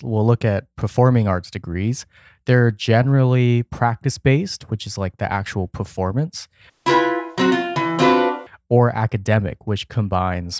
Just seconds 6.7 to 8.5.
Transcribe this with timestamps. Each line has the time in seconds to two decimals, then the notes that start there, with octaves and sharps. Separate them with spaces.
6.86 E4 F4 B4 G#5
7.38 F#3 C4 F#4
7.52 F4
7.76 E3
7.99 C4 D4 F4 F#4 A4 B4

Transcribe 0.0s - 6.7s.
we'll look at performing arts degrees. They're generally practice-based, which is like the actual performance,